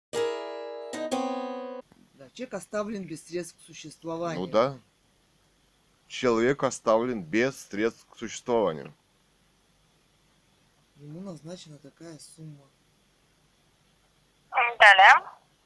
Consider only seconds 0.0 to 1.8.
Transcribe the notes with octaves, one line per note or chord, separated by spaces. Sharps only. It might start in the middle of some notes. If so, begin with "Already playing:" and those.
E4 G#4 A#4 D5
D3 B3 D#4 D#5
B3 C4 C#5